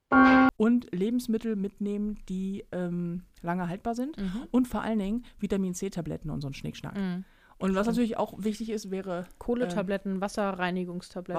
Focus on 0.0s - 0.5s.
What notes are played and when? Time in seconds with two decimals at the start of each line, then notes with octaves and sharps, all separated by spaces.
0.12 C4 C#6 F6